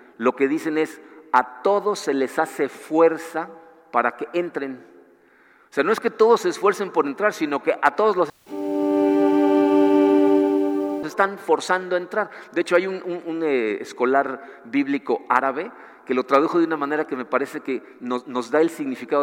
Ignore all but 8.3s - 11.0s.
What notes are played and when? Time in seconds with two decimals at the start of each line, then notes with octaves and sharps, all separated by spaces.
8.52 D4 G4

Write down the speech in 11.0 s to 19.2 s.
están forzando a entrar. De hecho, hay un, eh, escolar bíblico árabe que lo tradujo de una manera que me parece que nos, nos, da el significado